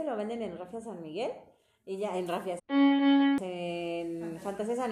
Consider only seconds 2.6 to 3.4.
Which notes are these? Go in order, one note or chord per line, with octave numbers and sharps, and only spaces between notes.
C#4
C#4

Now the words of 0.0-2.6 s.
lo venden en Rafia San Miguel y ya en Rafias,